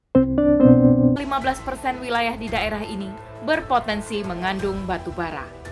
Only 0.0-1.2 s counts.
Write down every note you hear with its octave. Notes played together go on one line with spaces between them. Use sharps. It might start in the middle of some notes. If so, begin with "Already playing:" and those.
C2 C4 C5
D4 D5
B3 C4 C5
B2